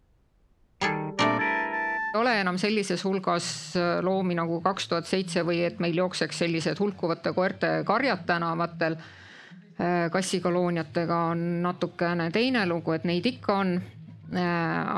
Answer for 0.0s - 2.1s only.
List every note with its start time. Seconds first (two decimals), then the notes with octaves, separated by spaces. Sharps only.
0.81 D#3 G3 G#4 A4
1.19 A#2 G3 A3 C4 D4 A#4 D5
1.39 E4 A#4 B4 A5
1.72 A5